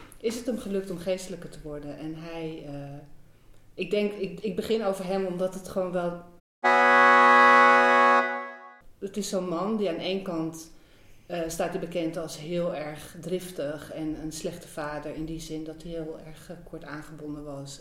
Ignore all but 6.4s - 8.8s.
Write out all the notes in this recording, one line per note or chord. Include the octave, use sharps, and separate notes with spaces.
B3 F#4 C#5 E5 F#5 G#5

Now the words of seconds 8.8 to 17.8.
Het is zo'n man die aan één kant. Uh, staat hij bekend als heel erg driftig en een slechte vader. In die zin dat hij heel erg kort aangebonden was.